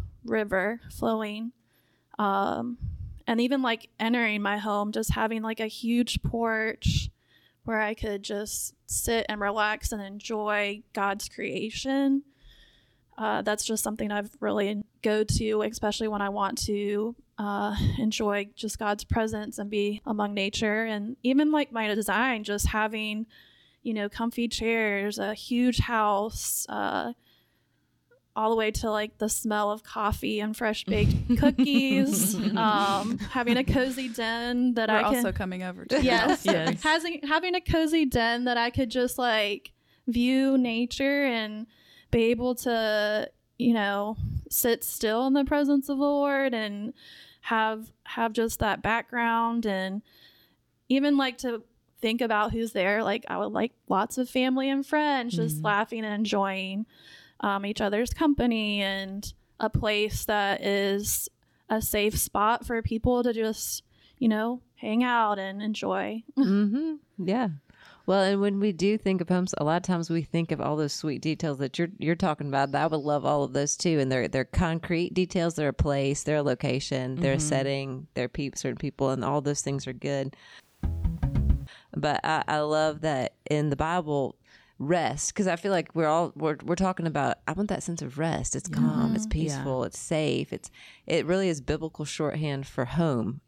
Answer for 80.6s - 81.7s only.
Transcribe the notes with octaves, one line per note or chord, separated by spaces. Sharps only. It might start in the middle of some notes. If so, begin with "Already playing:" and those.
E2
E3
C#3
C#2
C#3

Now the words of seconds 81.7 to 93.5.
But I, I love that in the Bible, rest because I feel like we're all we're we're talking about. I want that sense of rest. It's calm, it's peaceful, it's safe. It's it really is biblical shorthand for home.